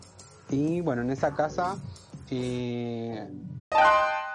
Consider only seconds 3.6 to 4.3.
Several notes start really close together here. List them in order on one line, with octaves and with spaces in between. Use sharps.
D#5 A5 G5 F#6 C6